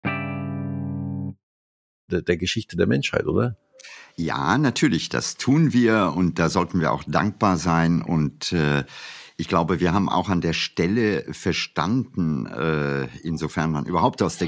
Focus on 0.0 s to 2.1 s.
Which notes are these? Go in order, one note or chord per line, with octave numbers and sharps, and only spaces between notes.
G2 C#3 G4 D5 E5